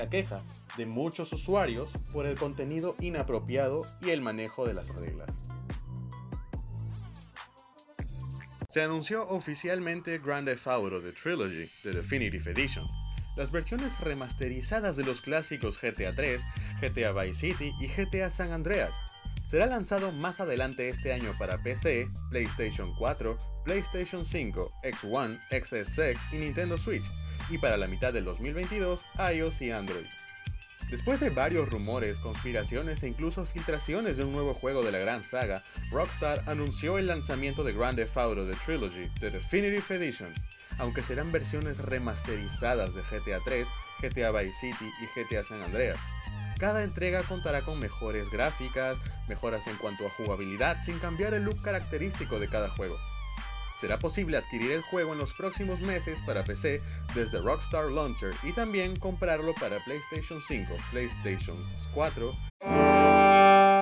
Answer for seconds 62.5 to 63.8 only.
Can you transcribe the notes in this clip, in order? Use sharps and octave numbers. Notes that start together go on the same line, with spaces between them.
E2 D3 G3